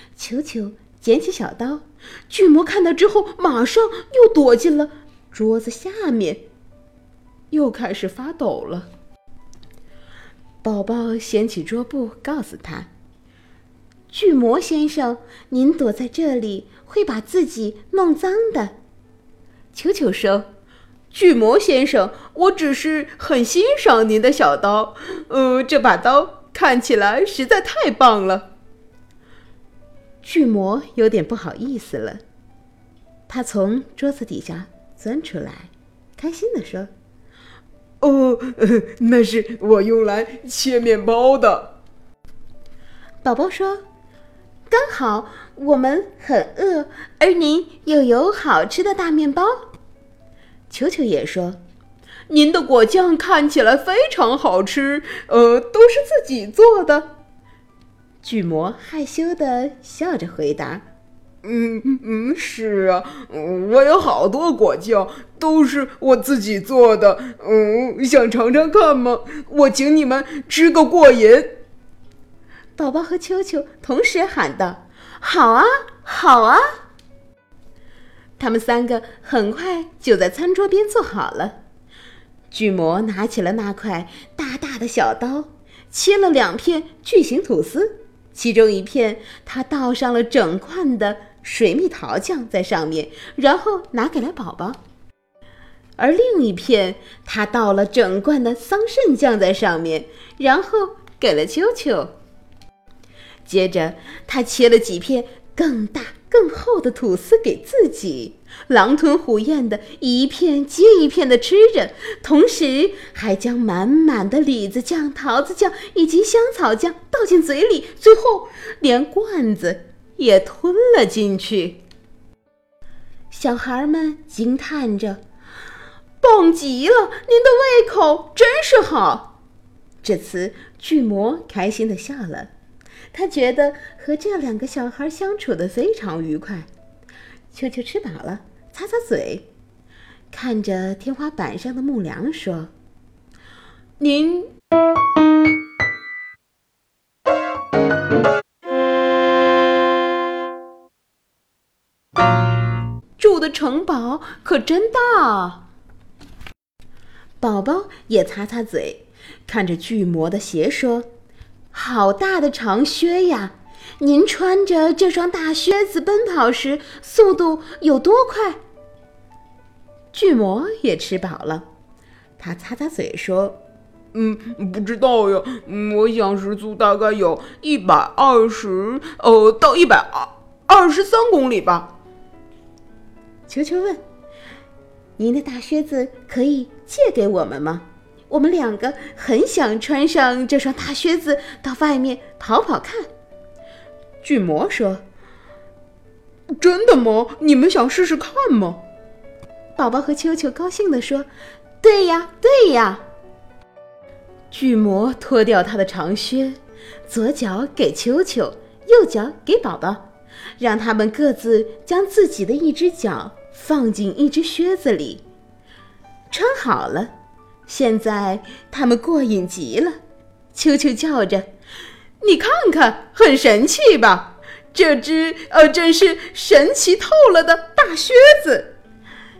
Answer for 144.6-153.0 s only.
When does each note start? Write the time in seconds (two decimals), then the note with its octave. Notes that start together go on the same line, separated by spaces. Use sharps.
144.72 E4
144.96 C#6
145.16 D#4
145.45 C#7
145.80 B6
147.26 D#4 C5 C#5 E5 F5
147.55 C#6
147.73 D#3 G#3 C#4 A#4 D#5 F#5
147.88 G1 D#5 F#6
148.10 B2 D3 A3 A#3 D4 F4
148.24 G#4 C#5 D5 E5 D#6 F6
148.66 C4 F4
152.16 A#1 F#3 F4 D6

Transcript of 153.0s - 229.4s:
住的城堡可真大。”宝宝也擦擦嘴，看着巨魔的鞋说：“好大的长靴呀！您穿着这双大靴子奔跑时，速度有多快？”巨魔也吃饱了，他擦擦嘴说：“嗯，不知道呀。我想时速大概有一百二十，呃，到一百二二十三公里吧。”球球问：“您的大靴子可以借给我们吗？我们两个很想穿上这双大靴子到外面跑跑看。”巨魔说：“真的吗？你们想试试看吗？”宝宝和秋秋高兴地说：“对呀，对呀。”巨魔脱掉他的长靴，左脚给秋秋，右脚给宝宝，让他们各自将自己的一只脚放进一只靴子里，穿好了。现在他们过瘾极了。秋秋叫着：“你看看，很神奇吧？这只呃，真是神奇透了的大靴子。”